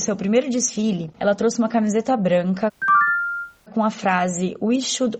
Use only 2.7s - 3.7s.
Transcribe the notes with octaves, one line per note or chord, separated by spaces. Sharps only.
G6
D6
F6
A6
F6